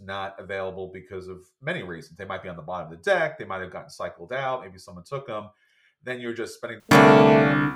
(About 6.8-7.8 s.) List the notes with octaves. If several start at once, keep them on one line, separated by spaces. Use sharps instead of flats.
C2 D3 A3 A#3 C#4 D4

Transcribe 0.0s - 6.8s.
not available because of many reasons. They might be on the bottom of the deck, they might have gotten cycled out, maybe someone took them. Then you're just spending